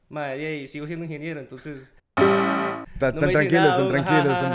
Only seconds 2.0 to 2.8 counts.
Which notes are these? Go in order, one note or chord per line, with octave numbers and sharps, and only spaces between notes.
A1 G3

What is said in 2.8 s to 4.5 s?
Ta- no tranquilos, aún, tranquilos, ajá.